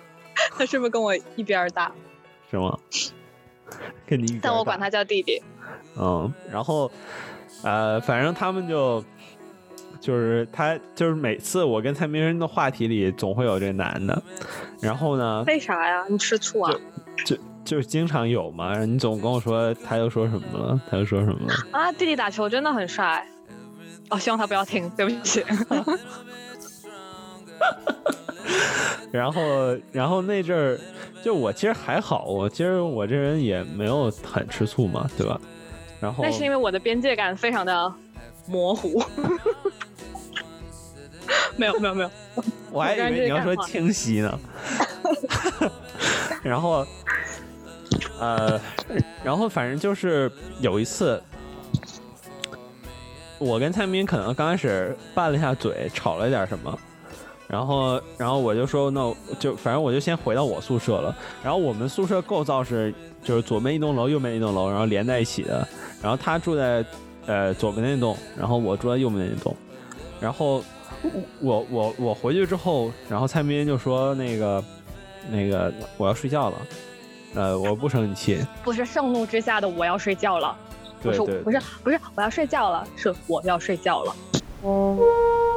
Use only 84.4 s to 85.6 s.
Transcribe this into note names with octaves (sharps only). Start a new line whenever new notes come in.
G3
A#4